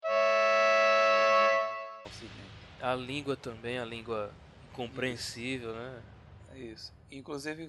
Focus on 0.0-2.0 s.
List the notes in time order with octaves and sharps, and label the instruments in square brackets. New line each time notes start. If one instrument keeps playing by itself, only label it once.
[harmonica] C#5 E5